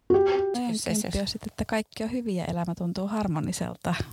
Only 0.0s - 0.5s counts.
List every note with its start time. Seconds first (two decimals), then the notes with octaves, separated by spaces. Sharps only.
0.10 F#4
0.14 G4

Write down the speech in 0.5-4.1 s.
Maljojen jos kymppi olisi, että kaikki on hyviä elämä tuntuu harmoniselta.